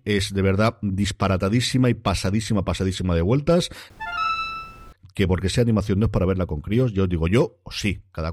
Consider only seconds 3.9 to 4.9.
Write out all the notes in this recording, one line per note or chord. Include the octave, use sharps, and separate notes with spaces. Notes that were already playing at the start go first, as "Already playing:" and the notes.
A5
F5
F6
E6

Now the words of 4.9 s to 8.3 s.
que porque sea animación no es para verla con críos, yo digo yo, sí, cada